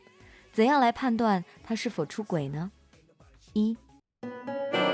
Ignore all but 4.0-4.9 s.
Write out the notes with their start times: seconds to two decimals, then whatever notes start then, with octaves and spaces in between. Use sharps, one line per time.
4.23 B3
4.47 C#4
4.73 D#3 F#3 B3 C4 D4 F#4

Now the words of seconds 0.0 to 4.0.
怎样来判断他是否出轨呢？一、